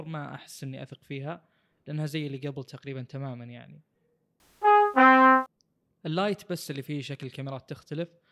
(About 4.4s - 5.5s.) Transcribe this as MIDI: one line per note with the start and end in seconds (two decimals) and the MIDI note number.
4.63 4.83 68
4.96 5.35 60